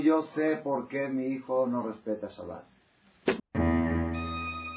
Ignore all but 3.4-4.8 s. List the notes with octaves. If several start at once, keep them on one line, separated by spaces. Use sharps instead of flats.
E2
D#6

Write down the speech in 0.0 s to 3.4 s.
yo sé por qué mi hijo no respeta Shabbat.